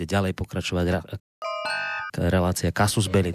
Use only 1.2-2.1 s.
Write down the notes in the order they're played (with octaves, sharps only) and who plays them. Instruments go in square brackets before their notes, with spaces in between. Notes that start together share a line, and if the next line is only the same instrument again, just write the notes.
[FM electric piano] D#5 E5 C6 [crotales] D#6 D7
[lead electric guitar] G#5 A5 [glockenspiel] F#6 G6